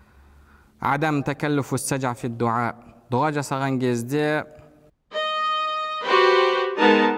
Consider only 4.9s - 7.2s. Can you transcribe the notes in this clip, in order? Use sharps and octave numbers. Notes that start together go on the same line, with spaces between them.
D#5
F#4 G4 B4 C5
G#3 B3 D#4 A#4 A5